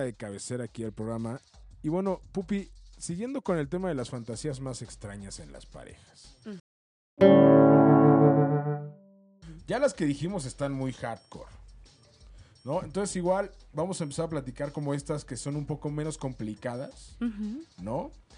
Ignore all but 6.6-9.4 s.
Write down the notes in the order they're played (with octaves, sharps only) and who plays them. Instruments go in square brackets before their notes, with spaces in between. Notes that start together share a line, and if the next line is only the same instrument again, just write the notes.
[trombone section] A2 C#4 [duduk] D3 [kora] G3